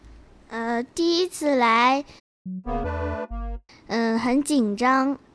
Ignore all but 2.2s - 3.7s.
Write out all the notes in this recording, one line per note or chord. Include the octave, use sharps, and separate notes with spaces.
F#3
D1 C#3 A#3 B3
E2 A3 D4 B4
G1 A#3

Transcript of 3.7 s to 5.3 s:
嗯，很紧张，